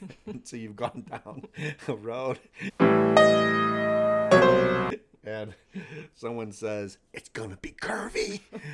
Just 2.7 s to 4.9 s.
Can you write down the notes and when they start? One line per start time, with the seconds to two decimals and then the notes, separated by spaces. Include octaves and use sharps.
2.80 A2 E3 G3
3.17 D#5
4.31 C2 B2 F#3 C#5
4.42 C5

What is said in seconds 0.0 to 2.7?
so you've gone down a road